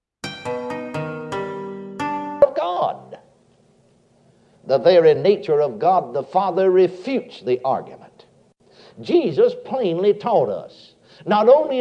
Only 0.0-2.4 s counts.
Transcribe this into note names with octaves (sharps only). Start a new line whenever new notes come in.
G5
B2
D#4
D#3
G3
D4